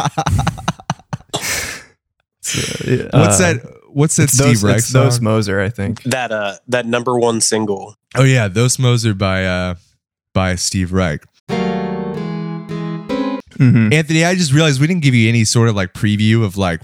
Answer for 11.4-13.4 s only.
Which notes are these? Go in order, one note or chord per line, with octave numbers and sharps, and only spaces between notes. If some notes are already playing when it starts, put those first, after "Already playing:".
D#2 F#3 G3 A3 A#4 F5
E3 G#3
E3 G#3
G#3 C4 C#4 B4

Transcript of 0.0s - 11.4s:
Uh, what's that? What's that Steve those, Reich it's song? those Moser, I think. That uh that number one single. oh yeah, those Moser by uh by Steve Reich.